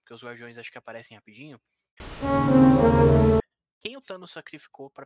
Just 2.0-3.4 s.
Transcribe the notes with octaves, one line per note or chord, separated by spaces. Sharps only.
D#2 C#3 C#4
C4
A#3
A3